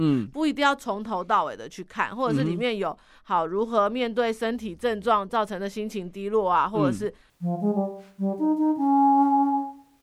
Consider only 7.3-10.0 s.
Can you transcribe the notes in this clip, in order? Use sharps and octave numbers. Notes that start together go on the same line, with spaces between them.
F3
G#3
G3
G3
D#4
D#4
C#4